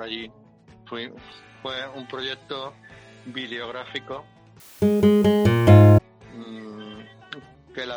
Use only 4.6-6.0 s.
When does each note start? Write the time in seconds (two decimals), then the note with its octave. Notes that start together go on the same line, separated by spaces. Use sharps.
4.82 G#3
5.03 G#3
5.24 G#3
5.45 A#2
5.67 G#2 F4